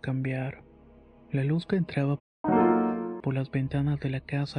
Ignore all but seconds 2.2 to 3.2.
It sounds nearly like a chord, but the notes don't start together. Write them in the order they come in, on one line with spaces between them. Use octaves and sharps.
D#4 F#3 A#3 A4 F4